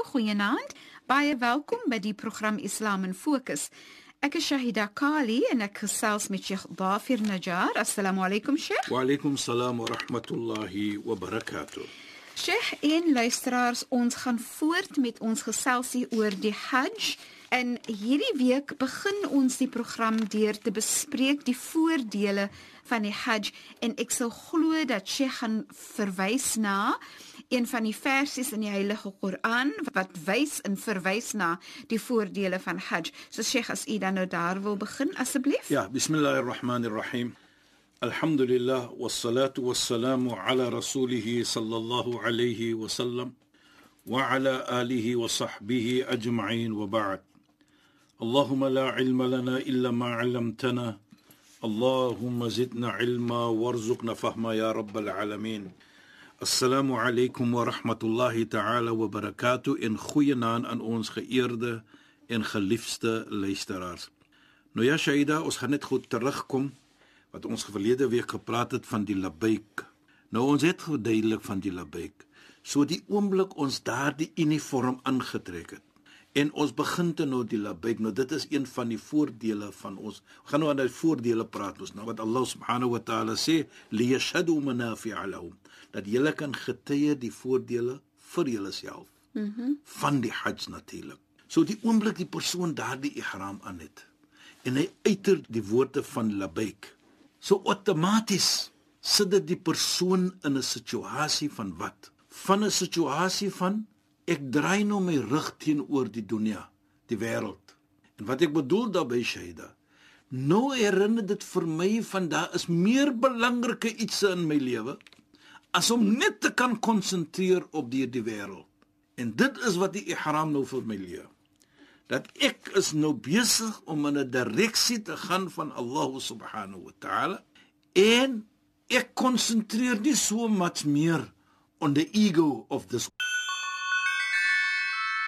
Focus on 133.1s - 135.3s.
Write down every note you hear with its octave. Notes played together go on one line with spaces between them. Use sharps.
F#6 E7 G7
F#6
C#6
C#6
C#6
F#6
G6 C#7
C#6 B6
G6 A6 C#7
C#6
C#6
G6
E6
G6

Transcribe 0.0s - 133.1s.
خويا ناند بايا فالكم بدي بروجرام إسلام فوكس Ek is Shahida Kali en ek gesels met Sheikh Dafir Najjar. Assalamu alaykum Sheikh. Wa alaykum salaam wa rahmatullahi wa barakatuh. Sheikh en luisteraars, ons gaan voort met ons geselsie oor die Hajj. En hierdie week begin ons die program deur te bespreek die voordele van die Hajj en ek sou glo dat Sheikh gaan verwys na een van die versies in die Heilige Koran wat wys en verwys na die voordele van Hajj. So Sheikh, as u dan nou daar wil begin asseblief. Ja, bismillahirrahmanirrahim. Alhamdulillah wassalatu wassalamu ala rasulih sallallahu alayhi wa sallam wa ala alihi wa sahbihi ajma'in wa ba'd. اللهم لا علم لنا الا ما علمتنا اللهم زدنا علما وارزقنا فهما يا رب العالمين Assalamu alaykum wa rahmatullahi ta'ala wa barakatuh in goeie naam aan ons geëerde en geliefde luisteraars. Nou ja Shaida, ons gaan net goed terugkom wat ons verlede week gepraat het van die labaik. Nou ons het verduidelik van die labaik. So die oomblik ons daardie uniform aangetrek het en ons begin te nou die labaik. Nou dit is een van die voordele van ons. Ons gaan nou aan die voordele praat ons nou wat Allah subhanahu wa ta'ala sê li yashhadu manafi'a lahum dat julle kan getuie die voordele vir julleself. Mhm. Mm van die Hajj natuurlik. So die oomblik die persoon daardie ihram aan het en hy uiter die woorde van labaik. So outomaties sit dit die persoon in 'n situasie van wat? Van 'n situasie van ek draai nou my rug teenoor die dunia, die wêreld. En wat ek bedoel daarmee Shaida, nou herinner dit vir my van daar is meer belangrike iets in my lewe as om net te kan konsentreer op die die wêreld. En dit is wat die ihram nou vir my leer. Dat ek is nou besig om in 'n direksie te gaan van Allah subhanahu wa ta'ala en ek konsentreer nie so much meer on the ego of this